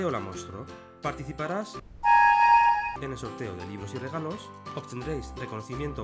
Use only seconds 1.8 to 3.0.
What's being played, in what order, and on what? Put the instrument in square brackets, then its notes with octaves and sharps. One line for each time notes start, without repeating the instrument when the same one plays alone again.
[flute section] G#5 A#5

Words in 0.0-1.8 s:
Hola Monstruo. Participarás